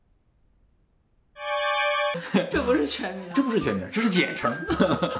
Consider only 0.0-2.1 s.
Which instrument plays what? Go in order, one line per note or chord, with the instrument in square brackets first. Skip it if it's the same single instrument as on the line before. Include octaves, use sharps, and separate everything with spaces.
[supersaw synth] D5 G#5 C#6 D6 G6 D7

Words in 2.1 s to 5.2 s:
这不是全名。这不是全名，这是简称。